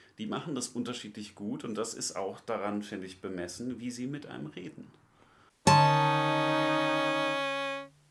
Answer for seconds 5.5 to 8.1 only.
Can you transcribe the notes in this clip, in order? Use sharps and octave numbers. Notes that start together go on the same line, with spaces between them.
D3 D#3 C#4 D#4 A5 C6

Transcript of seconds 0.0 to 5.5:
die machen das unterschiedlich gut und das ist auch daran, finde ich, bemessen, wie sie mit einem reden.